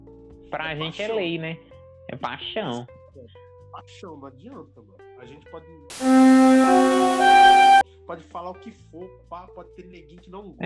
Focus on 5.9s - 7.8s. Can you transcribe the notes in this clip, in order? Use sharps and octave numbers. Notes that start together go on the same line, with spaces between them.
C4
F#4
G5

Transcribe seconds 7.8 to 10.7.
pode falar o que for, pá, pode ter neguinho que não gosta.